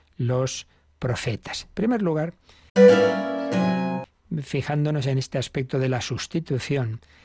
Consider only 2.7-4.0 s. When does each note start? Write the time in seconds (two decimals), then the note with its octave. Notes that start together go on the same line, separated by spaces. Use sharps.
2.76 G3 B4 D5 F#5
2.88 A#3 C#4 E4 A#4 D5 E5
3.52 C3 F#3 G#5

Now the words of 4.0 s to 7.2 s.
fijándonos en este aspecto de la sustitución,